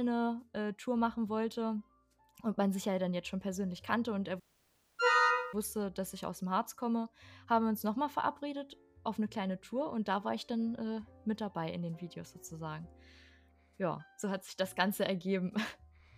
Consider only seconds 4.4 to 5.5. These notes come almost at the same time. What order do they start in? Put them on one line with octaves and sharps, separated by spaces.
F6 B4 A#5 D#6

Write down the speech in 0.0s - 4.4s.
eine äh, Tour machen wollte und man sich ja dann jetzt schon persönlich kannte und er